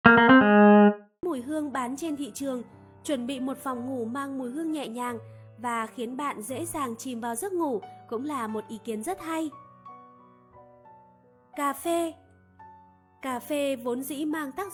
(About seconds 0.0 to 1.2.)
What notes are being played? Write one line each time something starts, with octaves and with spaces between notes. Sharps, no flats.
A#3
A#3
C4
G#3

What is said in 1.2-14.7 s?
mùi hương bán trên thị trường, chuẩn bị một phòng ngủ mang mùi hương nhẹ nhàng và khiến bạn dễ dàng chìm vào giấc ngủ cũng là một ý kiến rất hay. Cà phê Cà phê vốn dĩ mang tác